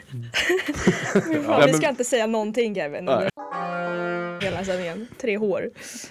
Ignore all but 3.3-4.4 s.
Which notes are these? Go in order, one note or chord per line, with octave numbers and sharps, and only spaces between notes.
D4 G#4 B4
F3 G4 C#5
F5
A3 F4